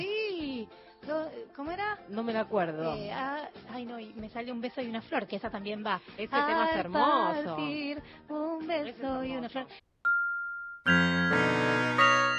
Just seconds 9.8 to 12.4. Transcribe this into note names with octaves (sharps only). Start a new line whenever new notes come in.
F6
F2 F6 G6 G#6 B6 F7
B2 D3 D#4
C#5 D#6 F6 A#6 B6 F7